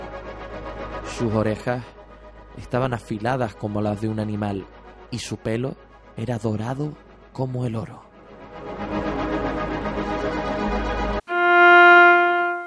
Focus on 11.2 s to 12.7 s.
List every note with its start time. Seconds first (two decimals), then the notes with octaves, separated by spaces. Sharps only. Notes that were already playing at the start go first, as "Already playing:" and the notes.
11.33 F4